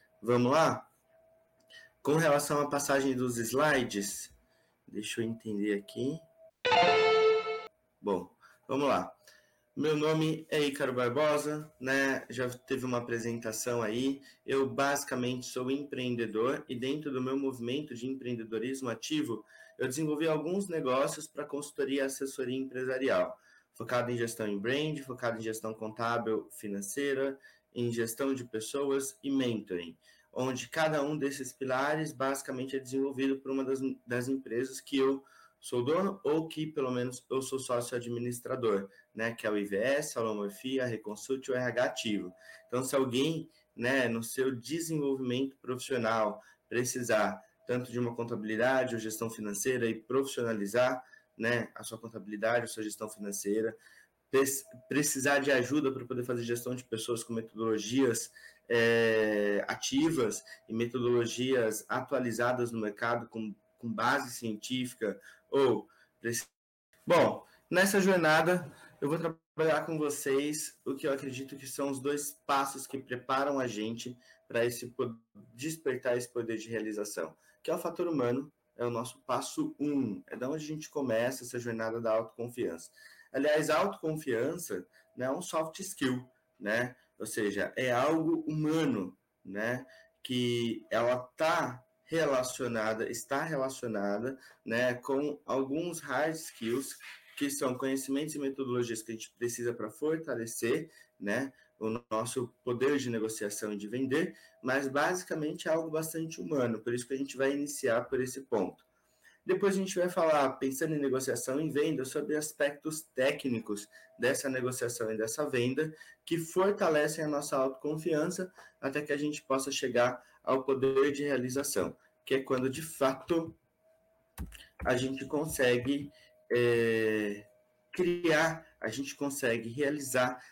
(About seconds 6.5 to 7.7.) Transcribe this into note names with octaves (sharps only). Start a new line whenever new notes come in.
B4
A5
F5
C5
A4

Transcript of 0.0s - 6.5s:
Vamos lá? Com relação à passagem dos slides, deixa eu entender aqui.